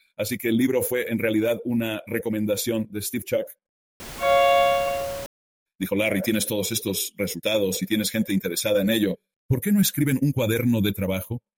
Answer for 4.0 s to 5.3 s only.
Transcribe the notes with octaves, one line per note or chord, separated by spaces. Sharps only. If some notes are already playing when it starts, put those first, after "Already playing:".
C#5 F5